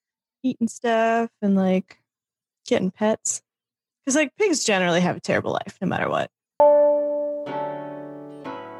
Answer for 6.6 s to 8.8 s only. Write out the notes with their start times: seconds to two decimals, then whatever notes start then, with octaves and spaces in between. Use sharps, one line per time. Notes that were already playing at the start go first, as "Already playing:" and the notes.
Already playing: A3 D4 A4 D5
7.46 D3 F#3 A3 C#4 G4
8.44 A2 F#3 C#4 E4 B4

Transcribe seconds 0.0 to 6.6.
eating stuff and like getting pets. Because like pigs generally have a terrible life no matter what.